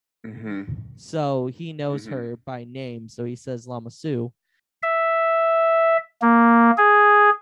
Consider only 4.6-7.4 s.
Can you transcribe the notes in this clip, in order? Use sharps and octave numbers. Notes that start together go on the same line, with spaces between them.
E5
A#3
G#4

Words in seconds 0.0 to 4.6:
hmm so he knows Mhm. her by name so he says lama su